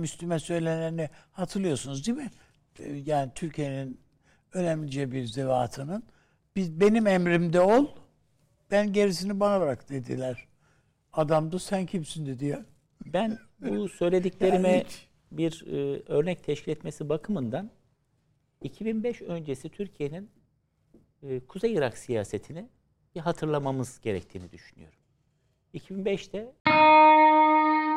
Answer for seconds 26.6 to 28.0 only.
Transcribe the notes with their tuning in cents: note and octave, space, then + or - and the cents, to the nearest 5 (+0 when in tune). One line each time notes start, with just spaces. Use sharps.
D#4 -15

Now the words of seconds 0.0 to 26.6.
Müslüm'e söyleneni hatırlıyorsunuz değil mi? Ee, Yani Türkiye'nin önemlice bir zevatının biz benim emrimde ol ben gerisini bana bırak dediler. Adam da sen kimsin dedi ya. Ben bu söylediklerime Yani hiç- bir e, örnek teşkil etmesi bakımından 2005 öncesi Türkiye'nin e, Kuzey Irak siyasetini bir hatırlamamız gerektiğini düşünüyorum. 2005'te